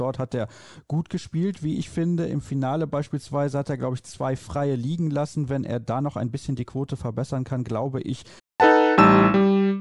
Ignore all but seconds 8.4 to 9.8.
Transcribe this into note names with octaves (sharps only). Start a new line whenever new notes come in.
D#4 A4 B4 F#5 A5
A1 G3 D#4 A5 E6 E7
G3